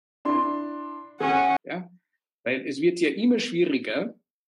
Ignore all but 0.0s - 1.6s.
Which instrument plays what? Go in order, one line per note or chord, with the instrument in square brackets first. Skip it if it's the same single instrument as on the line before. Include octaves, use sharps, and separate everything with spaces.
[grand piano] D4 E4 C6
[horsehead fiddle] C#4 F#5 [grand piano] G#4